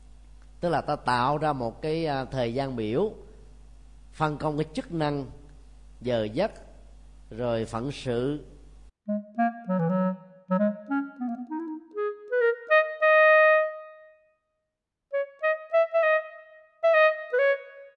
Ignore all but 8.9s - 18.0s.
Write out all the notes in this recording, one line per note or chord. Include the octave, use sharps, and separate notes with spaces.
G#3
A#3
F#3
E3
F#3
F#3
G#3
C#4
B3
A#3
B3
D#4
E4
D#4
G#4
B4
A#4
D#5
D#5
C#5
D#5
E5
E5
D#5
E5
D#5
B4
C#5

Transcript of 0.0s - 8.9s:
Tức là ta tạo ra một cái à, thời gian biểu, phân công cái chức năng, giờ giấc, rồi phận sự,